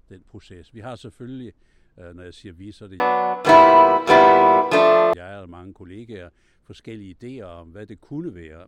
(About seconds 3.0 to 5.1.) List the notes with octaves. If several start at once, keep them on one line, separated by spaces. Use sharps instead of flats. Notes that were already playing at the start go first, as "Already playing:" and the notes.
Already playing: F#3 B3 D4
A#2 G3 B3 E4
A#2 G3 B3 E4
F3 A3 D4